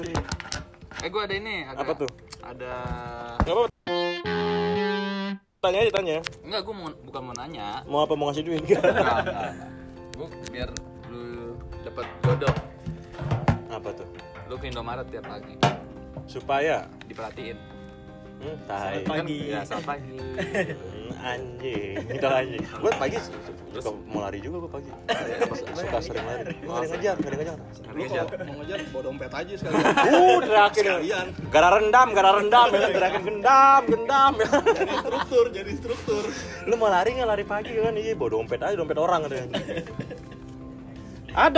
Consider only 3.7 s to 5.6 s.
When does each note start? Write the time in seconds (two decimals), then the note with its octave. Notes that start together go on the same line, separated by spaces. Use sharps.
3.87 F3 F4
4.25 F2 G#4
4.76 G3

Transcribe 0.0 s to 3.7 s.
dego. Eh, gue ada ini. Ada, Apa tuh? Ada. Gak apa-apa,